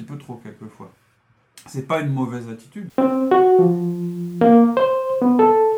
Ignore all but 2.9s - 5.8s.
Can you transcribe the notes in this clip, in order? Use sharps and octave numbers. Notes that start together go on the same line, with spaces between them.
C4
F#4
F3
A#3
C5
B3
A4